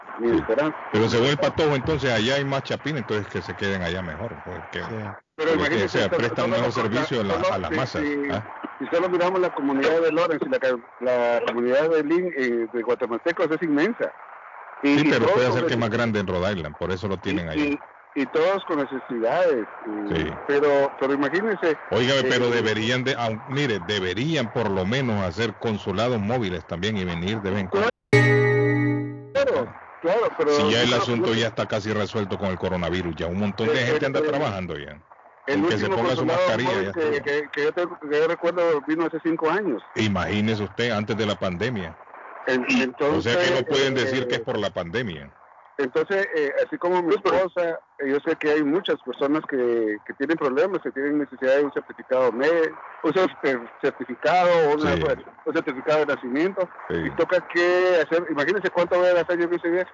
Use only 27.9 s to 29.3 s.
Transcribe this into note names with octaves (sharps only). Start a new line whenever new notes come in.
B2 D4 G#4 A#6 B6 C#7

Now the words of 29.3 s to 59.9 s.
Claro, claro, pero. Si ya el asunto ya está casi resuelto con el coronavirus, ya un montón de gente anda trabajando ya. El que se ponga su mascarilla. Que, que, yo que, yo recuerdo vino hace cinco años. Imagínese usted, antes de la pandemia. Entonces, o sea que no pueden decir que es por la pandemia. Entonces, eh, así como mi esposa, eh, yo sé que hay muchas personas que, que tienen problemas, que tienen necesidad de un certificado un certificado o un certificado de nacimiento, y toca que hacer, imagínense cuánto voy a gastar yo viaje.